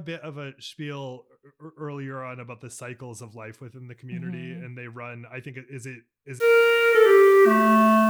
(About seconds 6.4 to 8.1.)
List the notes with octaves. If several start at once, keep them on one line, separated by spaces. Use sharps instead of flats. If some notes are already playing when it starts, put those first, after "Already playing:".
Already playing: A#4
A4
G4
A3